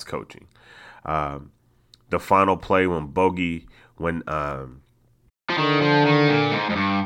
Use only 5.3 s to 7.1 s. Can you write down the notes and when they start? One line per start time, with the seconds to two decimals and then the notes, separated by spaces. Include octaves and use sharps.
5.50 F3
5.58 D3 D#3
5.81 F3
6.05 D#3
6.28 A#2
6.52 G#2
6.70 F2
6.76 G2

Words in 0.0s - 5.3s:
coaching. Um, the final play when Bogey, when um,